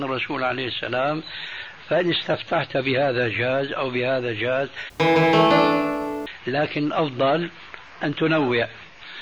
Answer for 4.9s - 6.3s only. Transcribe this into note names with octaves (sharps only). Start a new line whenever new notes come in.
E3
E3
A3
D4